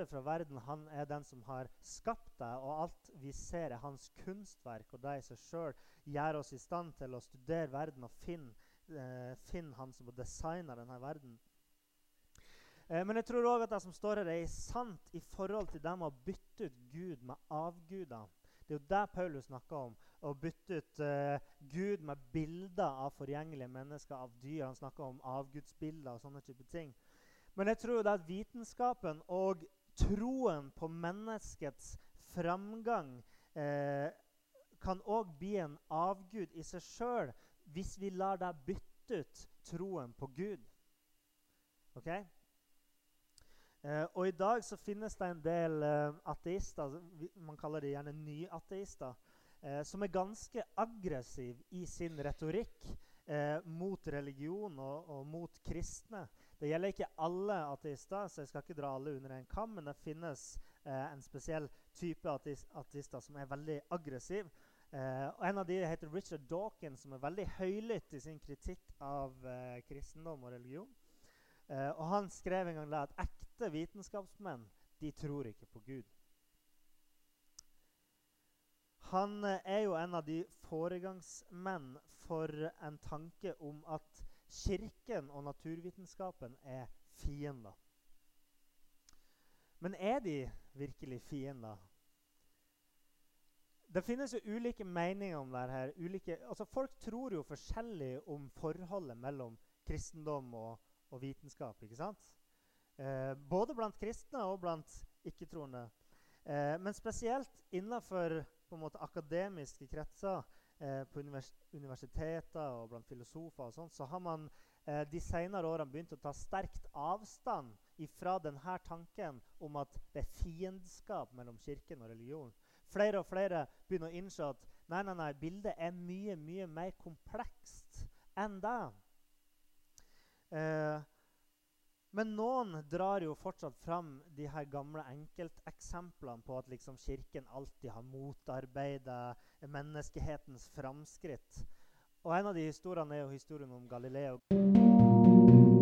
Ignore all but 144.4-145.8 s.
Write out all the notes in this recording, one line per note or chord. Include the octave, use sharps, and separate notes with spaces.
G3
A#3
A#2
F#3
B2